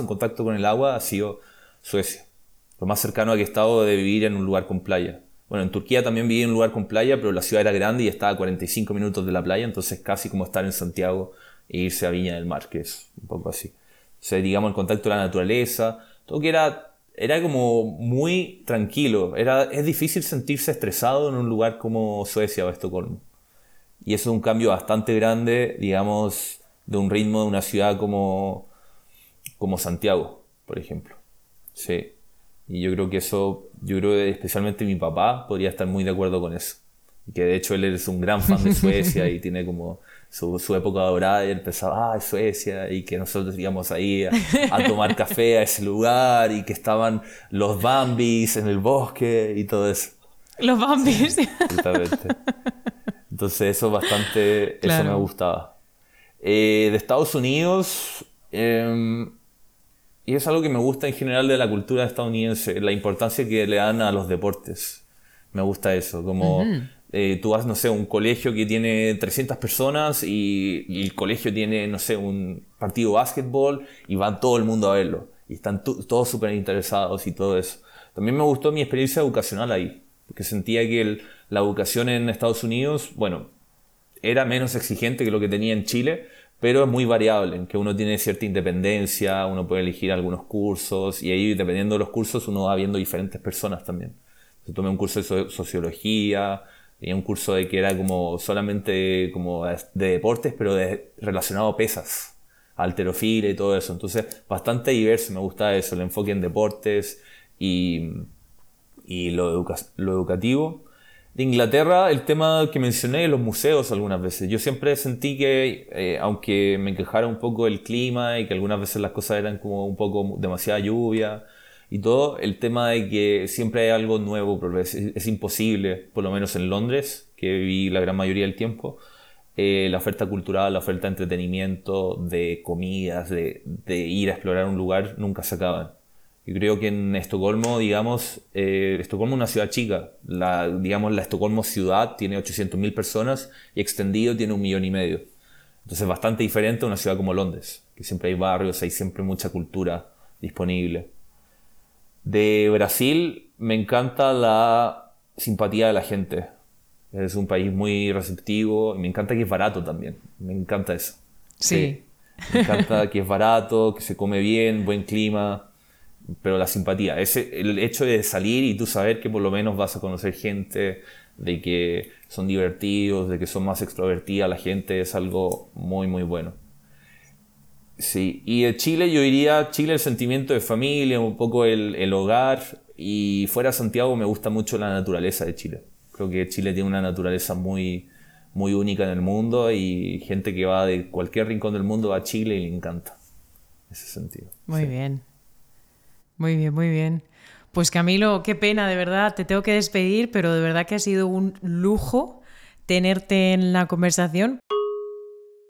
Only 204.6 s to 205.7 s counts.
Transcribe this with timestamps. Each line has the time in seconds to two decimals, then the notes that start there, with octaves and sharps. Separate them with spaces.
204.70 G#4 C#6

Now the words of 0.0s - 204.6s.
en contacto con el agua ha sido Suecia. Lo más cercano a que he estado de vivir en un lugar con playa. Bueno, en Turquía también viví en un lugar con playa, pero la ciudad era grande y estaba a 45 minutos de la playa, entonces casi como estar en Santiago e irse a Viña del Mar, que es un poco así. O sea, digamos, el contacto con la naturaleza, todo que era, era como muy tranquilo. Era, es difícil sentirse estresado en un lugar como Suecia o Estocolmo. Y eso es un cambio bastante grande, digamos, de un ritmo de una ciudad como, como Santiago, por ejemplo. Sí. Y yo creo que eso, yo creo que especialmente mi papá podría estar muy de acuerdo con eso. Que de hecho él es un gran fan de Suecia y tiene como su, su época dorada y él pensaba, ah, Suecia, y que nosotros íbamos ahí a, a, tomar café a ese lugar y que estaban los Bambis en el bosque y todo eso. Los Bambis. Entonces eso bastante, eso me gustaba. Eh, de Estados Unidos, eh, y es algo que me gusta en general de la cultura estadounidense, la importancia que le dan a los deportes. Me gusta eso, como eh, tú vas, no sé, un colegio que tiene 300 personas y, el colegio tiene, no sé, un partido de básquetbol y va todo el mundo a verlo. Y están todos súper interesados y todo eso. También me gustó mi experiencia educacional ahí, porque sentía que la educación en Estados Unidos, bueno, era menos exigente que lo que tenía en Chile, pero es muy variable, en que uno tiene cierta independencia, uno puede elegir algunos cursos y ahí dependiendo de los cursos uno va viendo diferentes personas también. Yo tomé un curso de sociología, tenía un curso de que era como solamente como de deportes, pero relacionado a pesas, alterofilia y todo eso. Entonces, bastante diverso, me gusta eso, el enfoque en deportes y, y lo educativo. De Inglaterra, el tema que mencioné, los museos algunas veces. Yo siempre sentí que, eh, aunque me quejara un poco el clima y que algunas veces las cosas eran como un poco demasiada lluvia y todo, el tema de que siempre hay algo nuevo, es, es imposible, por lo menos en Londres, que viví la gran mayoría del tiempo, eh, la oferta cultural, la oferta de entretenimiento, de comidas, de, de ir a explorar un lugar, nunca se acaban. Yo creo que en Estocolmo, digamos, eh, Estocolmo es una ciudad chica. La, digamos, la Estocolmo ciudad tiene 800.000 personas y extendido tiene un millón y medio. Entonces, bastante diferente a una ciudad como Londres, que siempre hay barrios, hay siempre mucha cultura disponible. De Brasil, me encanta la simpatía de la gente. Es un país muy receptivo y me encanta que es barato también. Me encanta eso. sí. Me encanta que es barato, que se come bien, buen clima pero la simpatía, ese, el hecho de salir y tú saber que por lo menos vas a conocer gente, de que son divertidos, de que son más extrovertidas la gente, es algo muy, muy bueno. Sí, y de Chile yo diría, Chile el sentimiento de familia, un poco el, el hogar, y fuera Santiago me gusta mucho la naturaleza de Chile. Creo que Chile tiene una naturaleza muy, muy única en el mundo y gente que va de cualquier rincón del mundo a Chile y le encanta ese sentido. Muy bien. Muy bien, muy bien. Pues Camilo, qué pena, de verdad, te tengo que despedir, pero de verdad que ha sido un lujo tenerte en la conversación.